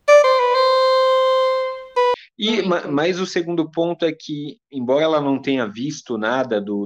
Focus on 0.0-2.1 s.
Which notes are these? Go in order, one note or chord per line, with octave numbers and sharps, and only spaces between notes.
D5
C5
B4
C5
B4